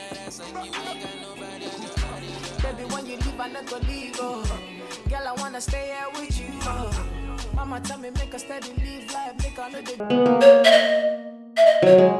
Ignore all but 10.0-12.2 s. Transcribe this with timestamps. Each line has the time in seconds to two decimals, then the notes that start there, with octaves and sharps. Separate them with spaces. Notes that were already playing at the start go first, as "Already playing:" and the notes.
Already playing: G#3
10.10 B3
10.26 A#3
10.41 C#5
10.65 E5
10.72 D#5
11.57 E5
11.66 D#5
11.82 F#3 C#5
11.98 G#3